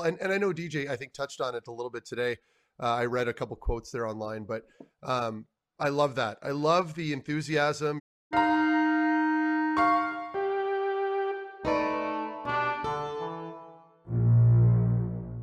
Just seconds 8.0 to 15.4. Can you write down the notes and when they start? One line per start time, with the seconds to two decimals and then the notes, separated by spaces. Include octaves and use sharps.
8.33 D#4 F5 A#5
9.77 F5 C#6
10.34 G4
11.65 A3 D#4 B4 D5
12.45 B2 D4 G4
12.84 D3 A4
13.20 E3
14.09 A#1